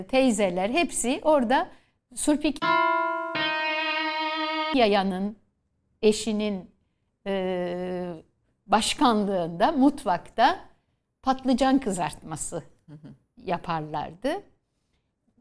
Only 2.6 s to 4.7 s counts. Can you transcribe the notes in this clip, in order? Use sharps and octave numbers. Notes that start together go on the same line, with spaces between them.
E4 F4
D#4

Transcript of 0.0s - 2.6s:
teyzeler hepsi orada Surpik